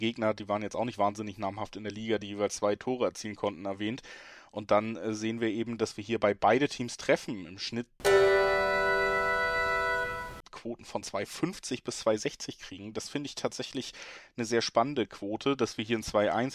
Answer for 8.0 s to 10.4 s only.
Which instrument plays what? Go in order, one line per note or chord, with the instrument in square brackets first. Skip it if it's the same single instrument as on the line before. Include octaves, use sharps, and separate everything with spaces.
[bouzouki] G3 F#5 [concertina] B4 E5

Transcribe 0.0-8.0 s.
Gegner, die waren jetzt auch nicht wahnsinnig namhaft in der Liga, die jeweils zwei Tore erzielen konnten, erwähnt. Und dann äh, sehen wir eben, dass wir hier bei beide Teams treffen, im Schnitt